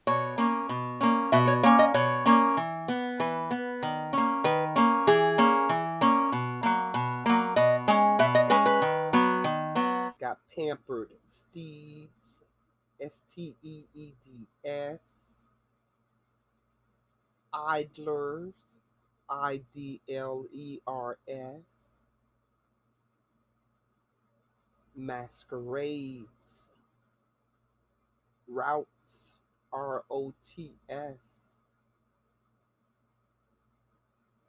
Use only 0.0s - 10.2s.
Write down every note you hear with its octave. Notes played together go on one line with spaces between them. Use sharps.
B2 C#5
A#3 C#4
B2
A#3 C#4
B2 E5
C#5
A#3 C#4 C#5
D#5
B2 C#5
A#3 C#4
E3
B3
E3 B4
B3
D#3
A#3 C#4
D#3 B4
A#3 C#4
E3 G#4
A#3 C#4
E3
A#3 C#4
B2
F#3 A#3
B2
F#3 A#3
B2 D#5
G#3 C#4
B2 E5
D#5
G#3 C#4 B4
B4
D#3
F#3 B3
D#3
F#3 B3